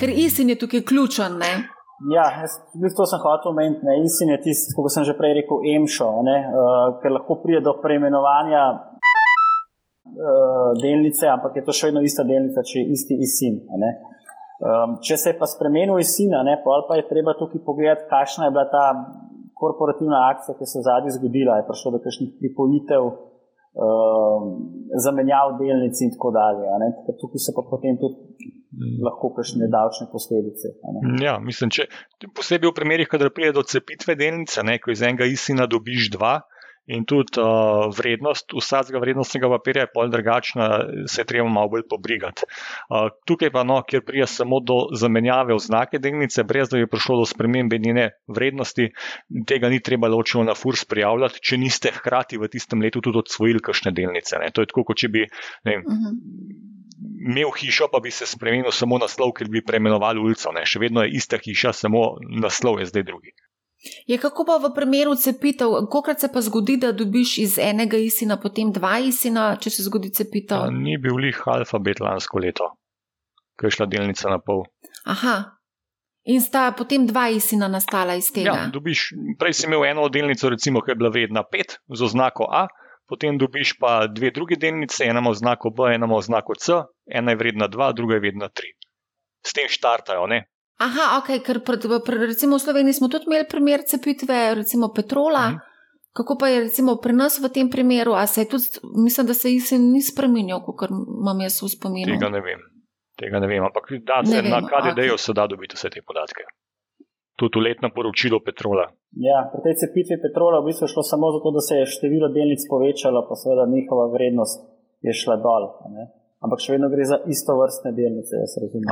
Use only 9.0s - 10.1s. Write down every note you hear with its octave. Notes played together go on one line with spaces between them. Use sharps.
B5
A5
B5
E6